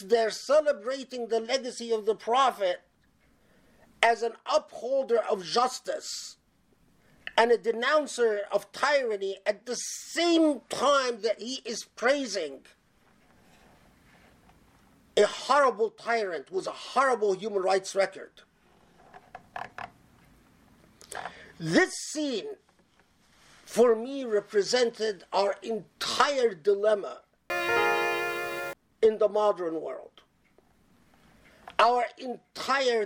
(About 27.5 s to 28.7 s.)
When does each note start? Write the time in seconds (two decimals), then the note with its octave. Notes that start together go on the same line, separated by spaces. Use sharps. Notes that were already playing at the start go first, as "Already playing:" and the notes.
Already playing: F4 C#5 D#5
27.69 A#4
27.76 G#4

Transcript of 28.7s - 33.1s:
in the modern world. Our entire